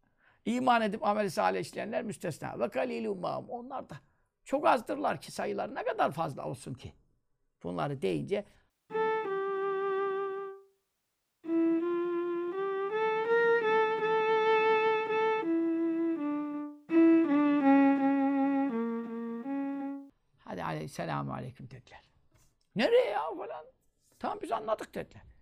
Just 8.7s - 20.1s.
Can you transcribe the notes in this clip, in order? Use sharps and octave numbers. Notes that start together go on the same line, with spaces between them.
A4
G4
E4
F4
G4
A4
A#4
A4
A4
A4
E4
D4
E4
D4
C#4
C#4
A#3
A#3
C#4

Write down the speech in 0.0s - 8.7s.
İman edip ameli salih işleyenler müstesna. Ve kalilun ma'hum. Onlar da çok azdırlar ki sayıları ne kadar fazla olsun ki. Bunları deyince